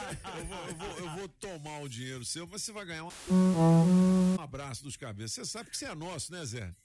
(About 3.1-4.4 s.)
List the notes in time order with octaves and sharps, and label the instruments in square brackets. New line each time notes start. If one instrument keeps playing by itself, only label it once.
[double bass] F#3
E3
F#3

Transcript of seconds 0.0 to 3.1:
Eu vou, eu vou- eu vou tomar o dinheiro seu, mas você vai ganhar um